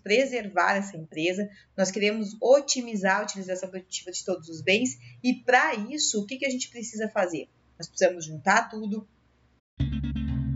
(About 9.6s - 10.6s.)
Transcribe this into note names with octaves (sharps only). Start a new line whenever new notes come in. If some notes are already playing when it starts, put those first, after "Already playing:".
C#2 C3 A#3 C#4
A3 C4
A#3 C#4
A3 C4
C#2 C3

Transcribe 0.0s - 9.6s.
preservar essa empresa, nós queremos otimizar a utilização produtiva de todos os bens, e para isso, o que, que a gente precisa fazer? Nós precisamos juntar tudo,